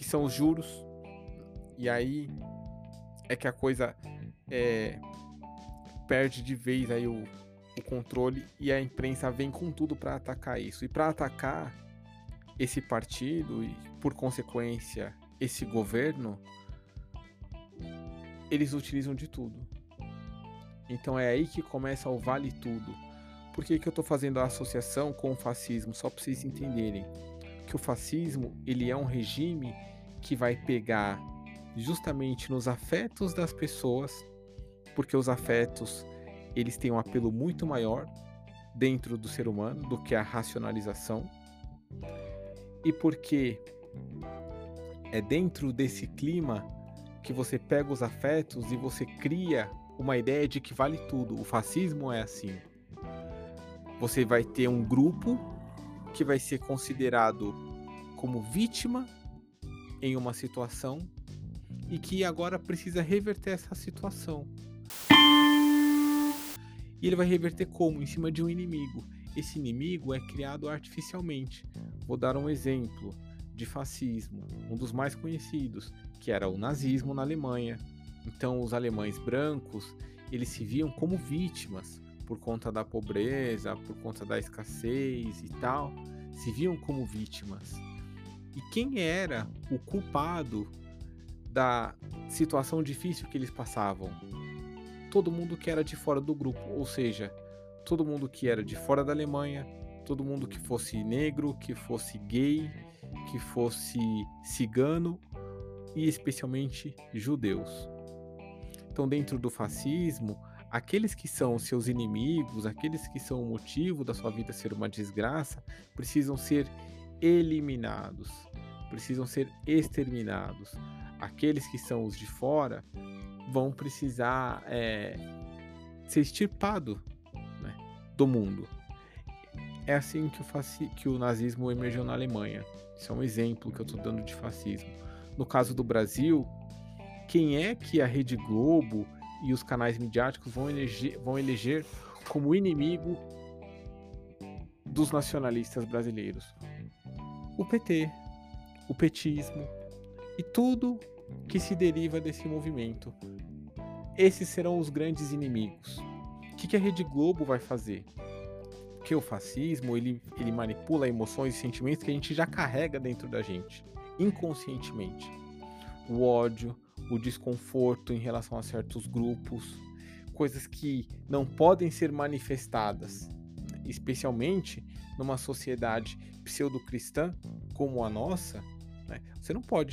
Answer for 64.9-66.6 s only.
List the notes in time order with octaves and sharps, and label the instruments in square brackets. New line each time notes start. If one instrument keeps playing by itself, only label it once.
[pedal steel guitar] D4 C6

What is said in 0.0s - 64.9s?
são os juros. E aí é que a coisa é, perde de vez aí o, o controle e a imprensa vem com tudo para atacar isso. E para atacar esse partido e, por consequência, esse governo, eles utilizam de tudo. Então é aí que começa o vale tudo. Por que, que eu estou fazendo a associação com o fascismo? Só para vocês entenderem que o fascismo ele é um regime que vai pegar justamente nos afetos das pessoas, porque os afetos eles têm um apelo muito maior dentro do ser humano do que a racionalização. E porque é dentro desse clima que você pega os afetos e você cria uma ideia de que vale tudo. O fascismo é assim. Você vai ter um grupo que vai ser considerado como vítima em uma situação e que agora precisa reverter essa situação.